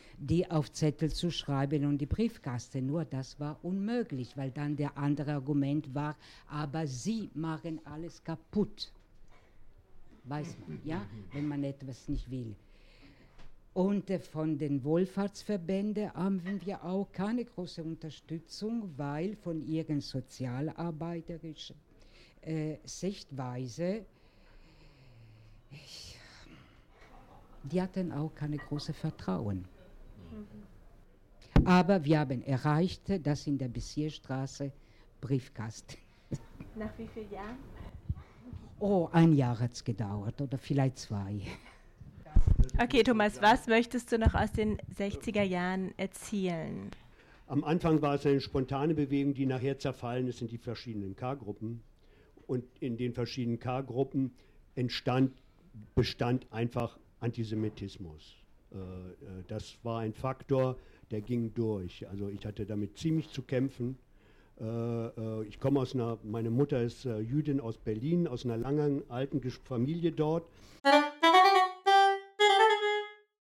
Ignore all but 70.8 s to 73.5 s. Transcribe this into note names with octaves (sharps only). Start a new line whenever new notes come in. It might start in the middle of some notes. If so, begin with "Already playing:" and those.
C#4
D4
E4
F#4
G4
F#4
G4
G#4
G4
A4
G#4
G#4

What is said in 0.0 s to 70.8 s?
die auf Zettel zu schreiben und die Briefkasten. Nur das war unmöglich, weil dann der andere Argument war, aber sie machen alles kaputt weiß man, ja, wenn man etwas nicht will. Und äh, von den Wohlfahrtsverbänden haben wir auch keine große Unterstützung, weil von ihren sozialarbeiterischen äh, Sichtweise, ich, die hatten auch keine große Vertrauen. Mhm. Aber wir haben erreicht, dass in der Bezirksstraße Briefkasten. Nach wie vielen Jahren? Oh, ein Jahr hat es gedauert oder vielleicht zwei. Okay, Thomas, was möchtest du noch aus den 60er Jahren erzählen? Am Anfang war es eine spontane Bewegung, die nachher zerfallen ist in die verschiedenen K-Gruppen. Und in den verschiedenen K-Gruppen entstand, bestand einfach Antisemitismus. Äh, äh, das war ein Faktor, der ging durch. Also ich hatte damit ziemlich zu kämpfen. Äh, äh, ich komme aus einer, meine Mutter ist äh, Jüdin aus Berlin, aus einer langen alten Familie dort.